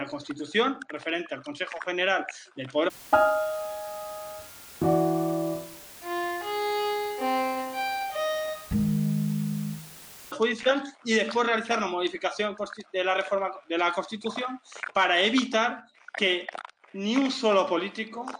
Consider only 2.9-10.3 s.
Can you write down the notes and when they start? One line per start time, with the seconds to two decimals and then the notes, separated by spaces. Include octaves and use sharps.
3.13 D#5 G#5 D#6 F6
4.81 E3 F#4 D5
6.03 F4
6.44 G#4
7.19 C4
7.74 G5
8.13 D#5
8.71 D#3 G#3